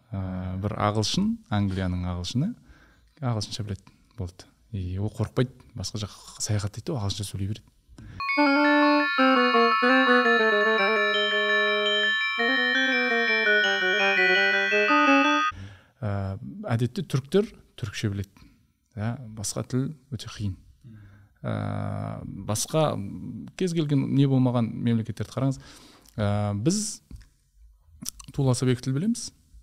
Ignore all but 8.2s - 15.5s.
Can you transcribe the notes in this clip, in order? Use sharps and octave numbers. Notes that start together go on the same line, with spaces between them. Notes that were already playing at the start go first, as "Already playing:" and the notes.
Already playing: C#6
C#7
D4
C#4 F6
D4
A6
C#6
A6
C4 E6
B3 C#6
A#3 C#6
E6
B3
C4 A6
B3 C#6
A#3 A6
A3 A6
G#3
A3 A6
G3 D7
A3
G#3 A6
G#3 G7
G#3 A6
A6
D7
G7
A6
D7
A#3 A#6
C4
B3 A#6
C4 G6
C4
B3 D7
A#3 A#6
A3 D7
G#3 F#6
G3 F#7
F#3 F#6
G#3
G3 D#7
F#3 B6
F#3
G3 F#7
G3 G6
G#3 E7
D4 D#6
C#4 E7
D4 G6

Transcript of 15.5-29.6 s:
Ә, әдетте түріктер түрікше біледі иә басқа тіл өте қиын. Ә, басқа кез келген не болмаған мемлекеттерді қараңыз. Ә, біз туласа екі тіл білеміз.